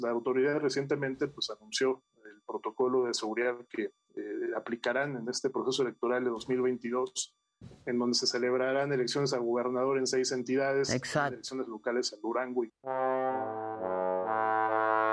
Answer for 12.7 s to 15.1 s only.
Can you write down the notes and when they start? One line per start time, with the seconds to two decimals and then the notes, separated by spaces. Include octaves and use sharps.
12.86 C3
13.32 A2
13.77 F#2
14.23 A2
14.69 A2